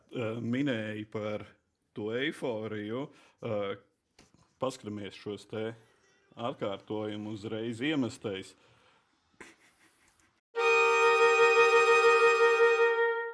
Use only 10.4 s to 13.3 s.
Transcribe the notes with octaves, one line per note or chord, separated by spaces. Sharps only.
G4 A#4 D#6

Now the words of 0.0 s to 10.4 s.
uh, minēji par to eifóriju. Uh, paskatāmies šos te atkārtojumus uzreiz iemestais.